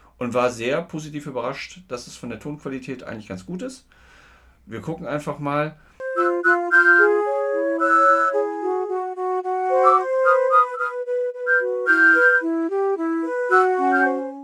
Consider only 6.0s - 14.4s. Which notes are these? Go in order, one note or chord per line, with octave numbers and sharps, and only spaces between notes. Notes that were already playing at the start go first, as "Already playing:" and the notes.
Already playing: C5
F4 E6 F#6
F4 E6 F#6
F4 F6 G6
G#4
C#5
E4
C#5 E6 F#6
E4
G#4
F#4
F#4
F#4
F#4
C5
D6 E6
C5
B4 D#6 F6
B4 D#6 F6
E6
B4 D#6 F6
B4
B4
F6 G6
F#4
E4 F6 G6
B4
E4
G4
E4
B4
F#4 E6 F#6
C#4
F6 G6
C5